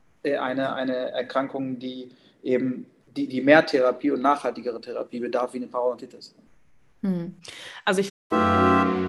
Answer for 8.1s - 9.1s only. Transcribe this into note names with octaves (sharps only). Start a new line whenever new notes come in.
F#2 F#3 A3 D#4 F4 G4 B4 E5